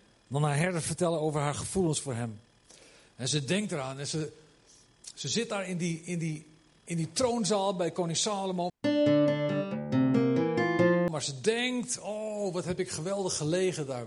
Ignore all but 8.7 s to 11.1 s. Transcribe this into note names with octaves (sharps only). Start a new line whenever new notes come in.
D4
D3
D4
G3
D2
C3
A#3
E3
F4
F3